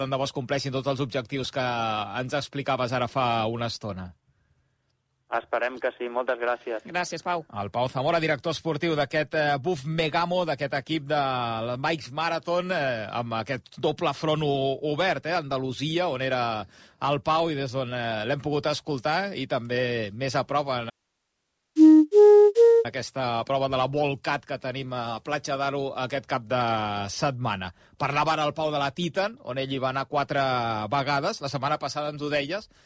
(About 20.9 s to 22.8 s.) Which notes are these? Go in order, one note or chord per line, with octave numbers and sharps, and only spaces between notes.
D#4
G#4
A#4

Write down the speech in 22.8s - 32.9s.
aquesta prova de la Volcat que tenim a Platja d'Aro aquest cap de setmana. Parlava ara el Pau de la Titan, on ell hi va anar quatre vegades. La setmana passada ens ho deies,